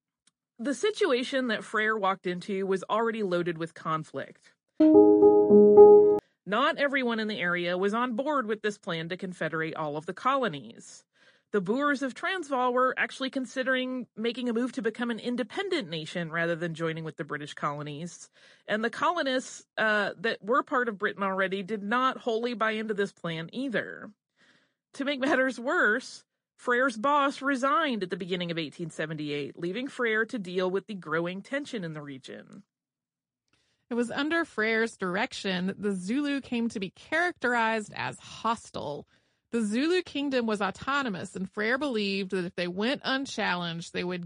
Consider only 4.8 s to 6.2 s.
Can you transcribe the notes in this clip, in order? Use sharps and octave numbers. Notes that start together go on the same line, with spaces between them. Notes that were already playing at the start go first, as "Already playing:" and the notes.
Already playing: D#4
G#4
G#4
G#3
G#4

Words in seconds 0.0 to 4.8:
The situation that Frere walked into was already loaded with conflict.